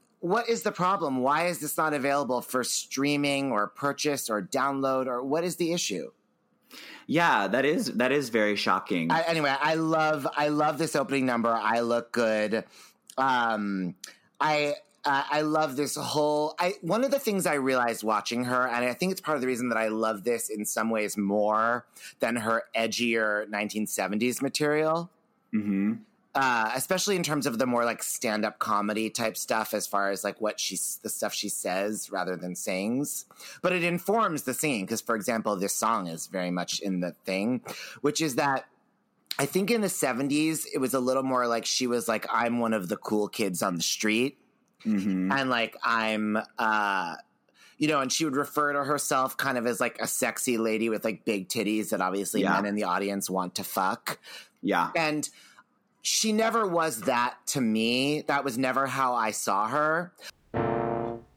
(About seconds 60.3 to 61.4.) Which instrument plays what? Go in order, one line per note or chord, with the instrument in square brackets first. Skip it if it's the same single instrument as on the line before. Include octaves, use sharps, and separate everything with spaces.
[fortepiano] C2 D3 A3 [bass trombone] A#2